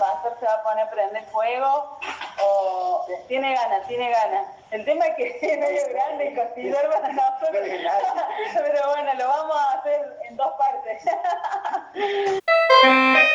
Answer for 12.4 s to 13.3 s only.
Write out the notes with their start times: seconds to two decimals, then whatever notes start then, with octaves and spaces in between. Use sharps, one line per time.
12.48 E5
12.70 C5
12.83 C4
13.15 D#5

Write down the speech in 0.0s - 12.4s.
pastor se va a poner a prender fuego o tiene ganas, tiene ganas. El tema es que es medio grande el costillar para nosotros, pero bueno, lo vamos a hacer en dos partes.